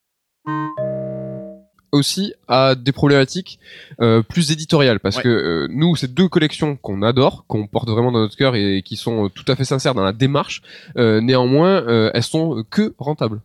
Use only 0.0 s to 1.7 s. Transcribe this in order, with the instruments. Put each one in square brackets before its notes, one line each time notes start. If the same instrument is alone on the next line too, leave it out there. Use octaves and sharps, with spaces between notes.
[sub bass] D3 [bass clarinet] D#4 [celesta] C6
[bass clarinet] C2 [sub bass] C3 [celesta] D#5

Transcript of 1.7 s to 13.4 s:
aussi à des problématiques euh, plus éditoriales parce Ouais. que euh, nous c'est deux collections qu'on adore, qu'on porte vraiment dans notre cœur et qui sont euh, tout à fait sincères dans la démarche. Euh, néanmoins, elles sont que rentables.